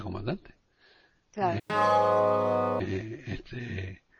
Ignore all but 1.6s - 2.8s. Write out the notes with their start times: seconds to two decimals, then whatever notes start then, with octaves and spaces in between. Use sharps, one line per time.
1.69 G#2 F#3 G#3 B3